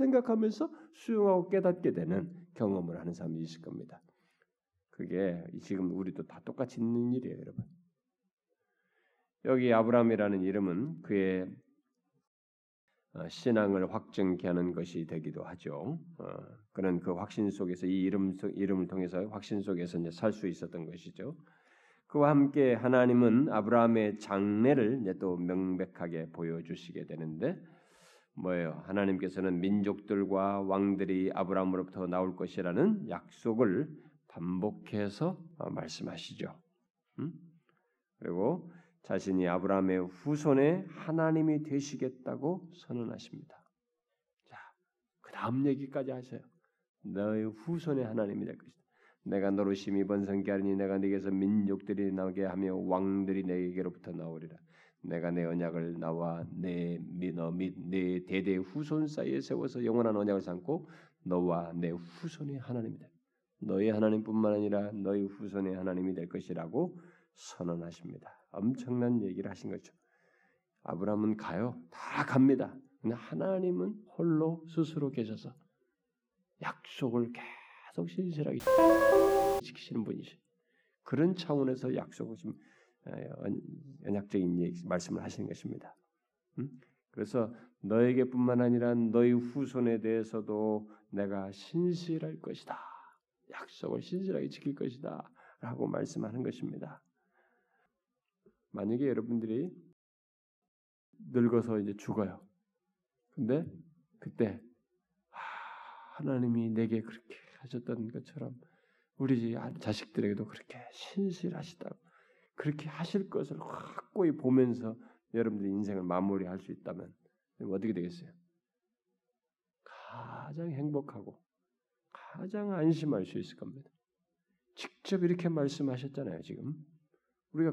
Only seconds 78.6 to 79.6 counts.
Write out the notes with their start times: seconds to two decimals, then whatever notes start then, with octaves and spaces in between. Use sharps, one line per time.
78.67 C5
78.78 E4
78.90 C#5
79.01 C#5
79.12 G4